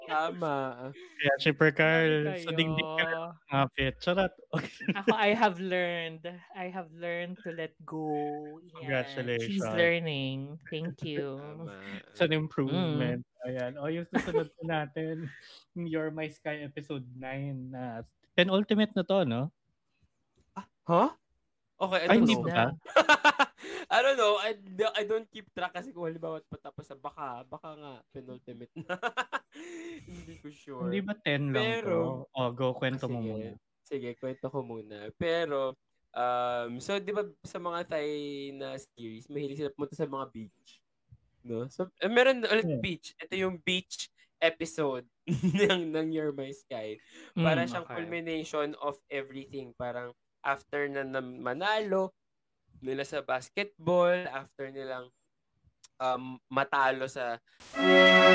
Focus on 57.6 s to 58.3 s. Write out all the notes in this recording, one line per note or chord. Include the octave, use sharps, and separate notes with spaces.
F#3 C#4 E5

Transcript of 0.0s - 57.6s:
Tama. Kaya super Carl, sa dingding ka kakapit. Charot. Ako, I have learned. I have learned to let go. Yan. Congratulations. She's learning. Thank you. Tama. It's an improvement. Ayan. O, yung susunod po natin, You're My Sky episode 9 na penultimate na to, no? Huh? Okay, I Ay, don't hindi know. ba? I don't know. I, I don't keep track kasi kung halimbawa patapos na baka, baka nga penultimate na. hindi ko sure. Hindi ba 10 lang Pero- to? O, go, kwento mo Sige. muna. Sige, kwento ko muna. Pero, um, so, di ba sa mga Thai na series, mahilig sila pumunta sa mga beach. No? So, eh, meron ulit Hmm. beach. Ito yung beach episode ng, ng You're My Sky. Para Mm, siyang okay. culmination of everything. Parang after na, na manalo nila sa basketball, after nilang um, matalo sa